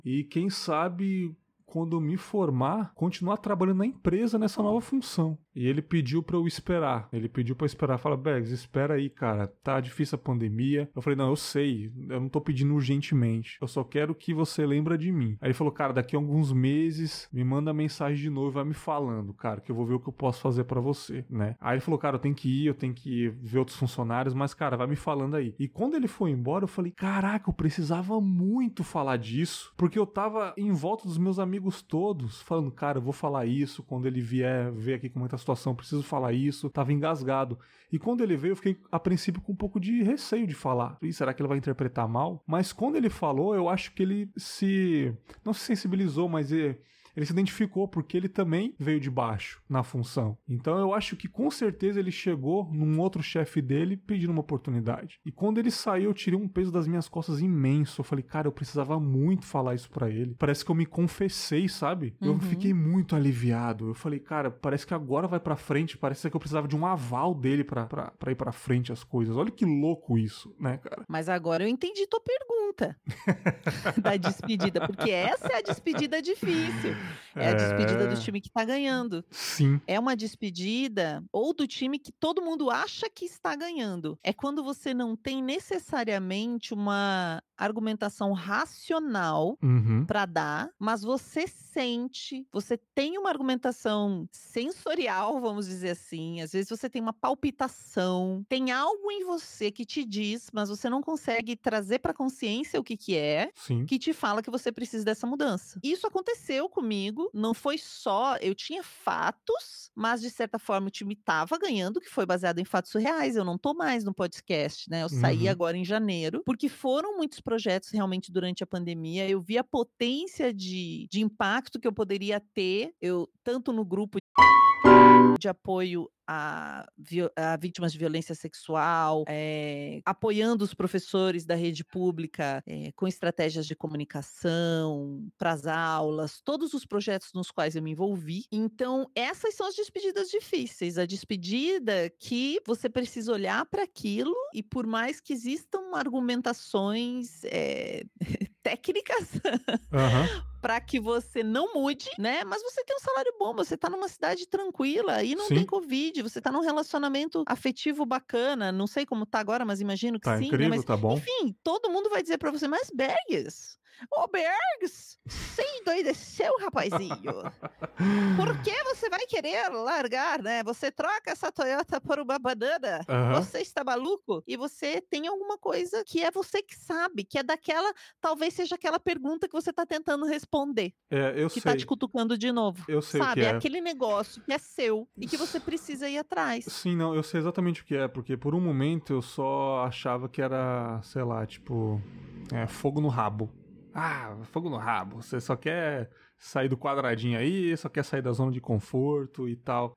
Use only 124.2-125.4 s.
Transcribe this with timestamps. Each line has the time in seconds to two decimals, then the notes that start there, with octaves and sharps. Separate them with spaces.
124.38 B5 C#6 B6
124.84 B2 D4 G4 B5 C6 F6